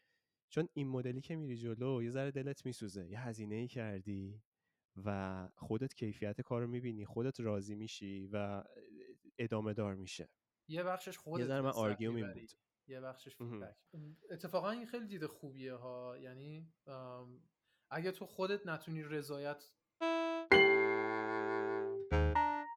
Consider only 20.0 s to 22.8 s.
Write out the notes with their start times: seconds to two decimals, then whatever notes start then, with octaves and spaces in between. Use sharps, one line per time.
20.01 E4
20.52 A2 G4 C7 F#7
22.12 D#2 G#2
22.35 D4 A#5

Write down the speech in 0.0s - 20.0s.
چون این مدلی که میری جلو یه ذره دلت میسوزه یه هزینه ای کردی و خودت کیفیت کار رو می‌بینی خودت راضی میشی و ادامه دار میشه. یه بخشش خودت یه ذره من آرگیوم این بود. یه بخشش فیدبک اتفاقا این خیلی دید خوبیه ها. یعنی اگه تو خودت نتونی رضایت